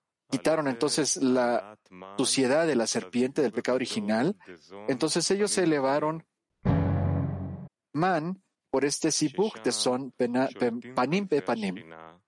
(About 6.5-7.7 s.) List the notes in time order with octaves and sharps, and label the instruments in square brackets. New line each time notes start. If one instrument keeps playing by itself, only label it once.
[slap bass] F#2 C#3 E3 G3